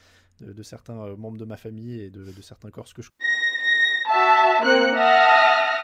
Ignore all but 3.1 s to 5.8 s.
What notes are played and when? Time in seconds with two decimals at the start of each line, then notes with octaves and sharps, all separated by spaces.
3.23 A#6
3.62 A#6
4.09 F#4 E5 A5
4.63 A#3 C4 F#6 C#7
4.96 E5 F#5 A5 D#6 F6 A#6